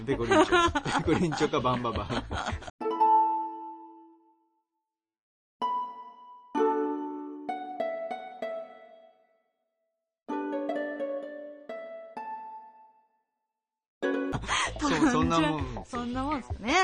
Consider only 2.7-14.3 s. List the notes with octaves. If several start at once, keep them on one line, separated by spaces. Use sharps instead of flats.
E4 A4 A5
B5
A5
B5
D4 F#4 A4
F#5
E5
F#5
E5
D4 G4 B4 D5
C#5
E5
D5
C#5
D5
E5
A5
C#4 F#4 B4 C#5
B4